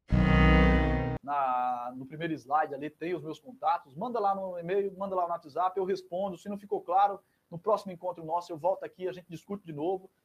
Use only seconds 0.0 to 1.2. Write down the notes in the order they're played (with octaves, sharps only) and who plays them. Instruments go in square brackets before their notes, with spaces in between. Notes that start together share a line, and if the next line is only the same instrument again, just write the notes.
[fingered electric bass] B1 [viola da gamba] B2 D#3 C4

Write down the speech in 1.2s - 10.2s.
na, no primeiro slide ali, tem os meus contatos. Manda lá no e-mail, manda lá no WhatsApp, eu respondo. Se não ficou claro, no próximo encontro nosso eu volto aqui, a gente discute de novo.